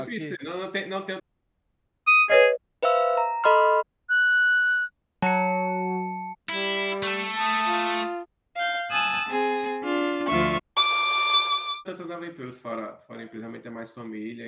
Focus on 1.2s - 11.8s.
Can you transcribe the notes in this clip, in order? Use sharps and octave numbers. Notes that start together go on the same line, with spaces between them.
D#6
G#4 B4 C#5 D#5
B4 C5 E5 F5 E6
A#5
A4 D#5 B5 C6 F6
F#6
F#3 A5 C#7
G3 E4
A3 A4
A5 D#6
F4
F5 G6
G#5 A5 D#6 E6 F#6
C4 G#4
D4 F4
D2 F3 F4 E5 C#6
D6